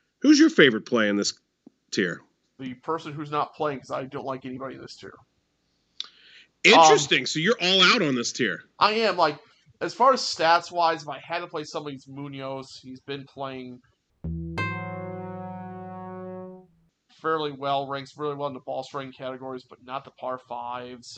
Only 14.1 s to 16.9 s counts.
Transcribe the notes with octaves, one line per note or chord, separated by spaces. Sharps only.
D#2 E3
G#2 F#3 C5